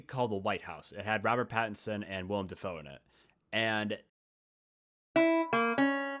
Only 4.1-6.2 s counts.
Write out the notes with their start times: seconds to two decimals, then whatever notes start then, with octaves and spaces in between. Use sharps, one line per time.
5.16 E4
5.53 A#3
5.78 C#4